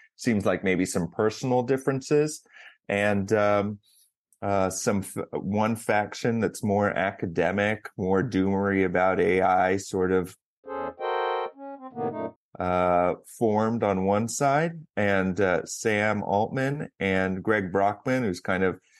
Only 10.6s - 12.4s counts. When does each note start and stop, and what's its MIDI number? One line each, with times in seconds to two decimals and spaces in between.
10.66 10.88 40
10.66 10.88 61
10.66 10.88 68
10.66 10.88 69
10.66 10.88 72
11.00 11.45 66
11.00 11.45 69
11.00 11.45 70
11.00 11.45 72
11.00 11.45 75
11.00 11.45 79
11.55 11.75 61
11.78 11.87 60
11.93 12.08 45
11.93 12.08 48
11.93 12.08 51
11.93 12.08 58
11.93 12.08 59
12.10 12.26 42
12.10 12.26 46
12.10 12.26 57
12.10 12.26 63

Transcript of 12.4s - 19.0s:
uh, formed on one side, and uh, Sam Altman and Greg Brockman, who's kind of